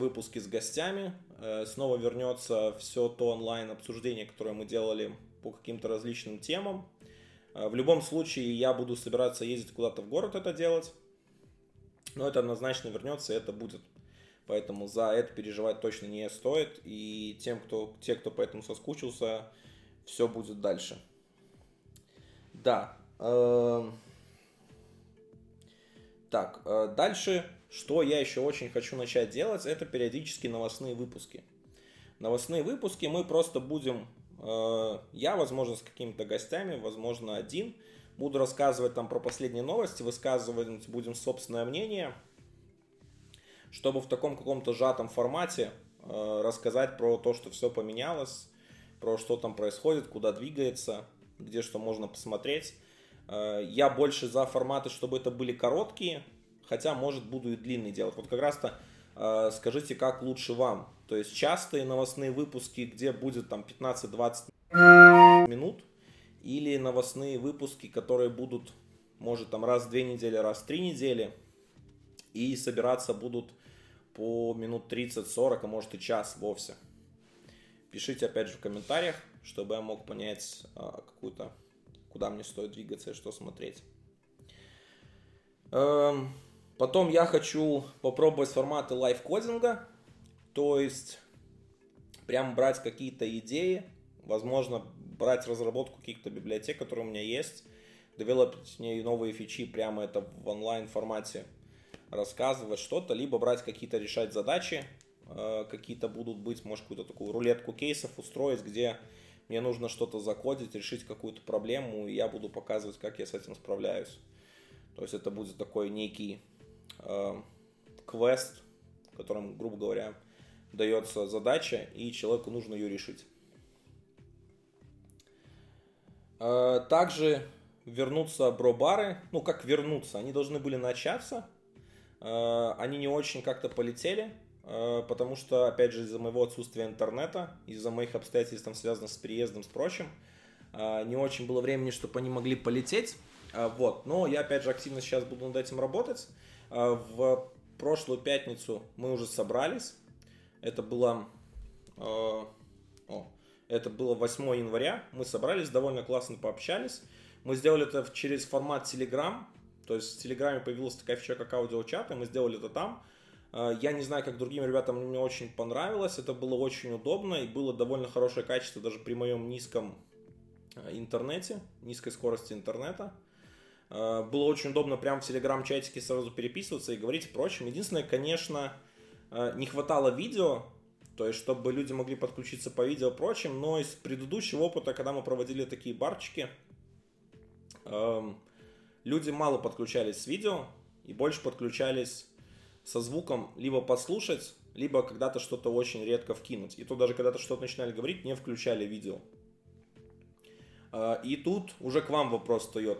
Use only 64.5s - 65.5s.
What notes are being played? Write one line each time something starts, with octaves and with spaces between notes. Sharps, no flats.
F3 F4 F6
A#5